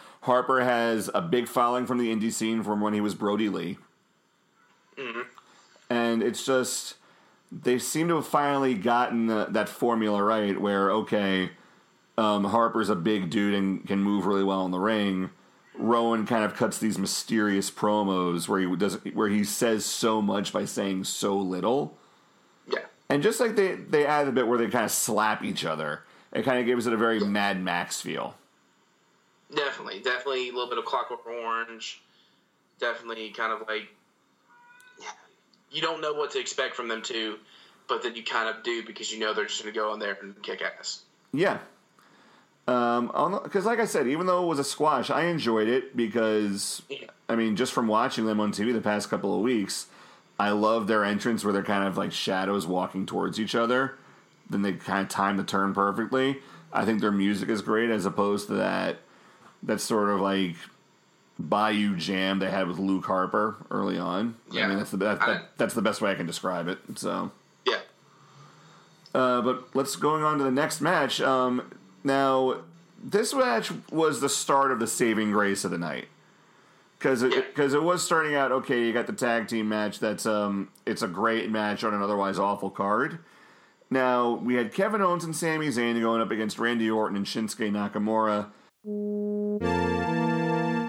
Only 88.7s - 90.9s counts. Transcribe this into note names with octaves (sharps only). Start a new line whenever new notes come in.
G#3
F2 A#3 A5
E3